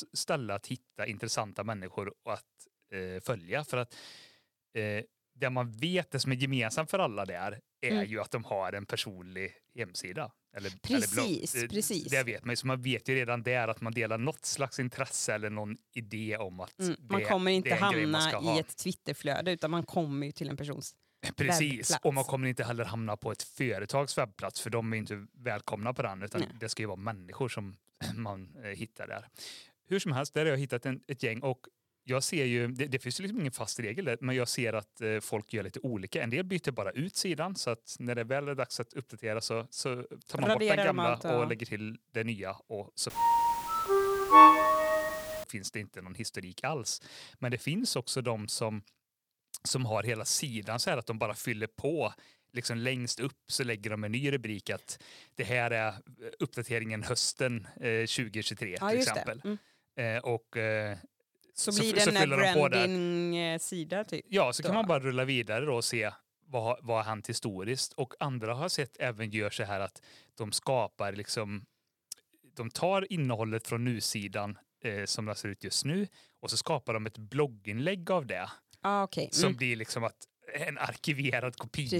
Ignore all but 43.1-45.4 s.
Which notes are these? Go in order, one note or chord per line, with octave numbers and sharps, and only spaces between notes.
A#5
E6
G4
D#4 B4 A5 C#6
D#5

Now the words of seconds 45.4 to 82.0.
finns det inte någon historik alls. Men det finns också de som, som har hela sidan så här att de bara fyller på liksom längst upp så lägger de en ny rubrik att det här är uppdateringen hösten eh, 2023 Ja, till exempel. Mm. Eh, och, eh, Så, Så blir f- det så en fyller de på där. neverending eh, sida typ. ja, så kan Då. man bara rulla vidare då och se vad, vad har hänt historiskt. Och andra har sett även gör så här att de skapar liksom de tar innehållet från nusidan eh, som den ser ut just nu och så skapar de ett blogginlägg av det Ah, okay. som mm. blir liksom att en arkiverad kopia